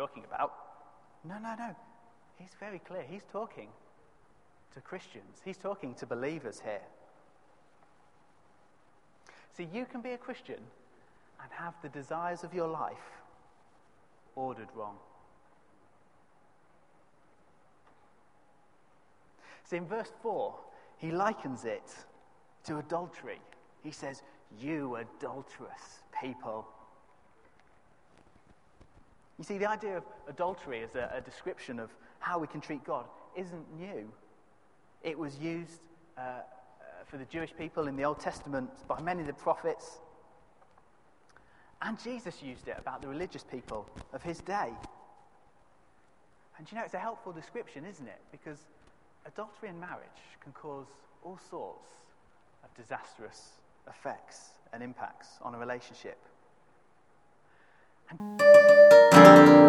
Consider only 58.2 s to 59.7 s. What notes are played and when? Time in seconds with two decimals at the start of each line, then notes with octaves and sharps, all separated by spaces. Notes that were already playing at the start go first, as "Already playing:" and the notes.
Already playing: G#3
58.39 D5
58.54 D5
58.68 D5
58.91 A#4
59.12 F2 D3 G3 A#3 G#4
59.25 G4
59.36 G4
59.46 A#4